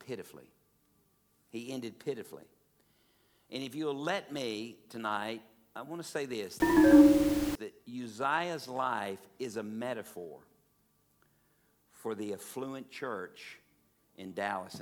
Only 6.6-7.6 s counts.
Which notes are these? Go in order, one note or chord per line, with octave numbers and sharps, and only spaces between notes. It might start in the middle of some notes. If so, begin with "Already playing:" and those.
E4
F4
D#4
C#5
D4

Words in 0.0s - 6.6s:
pitifully. He ended pitifully. And if you'll let me tonight, I want to say this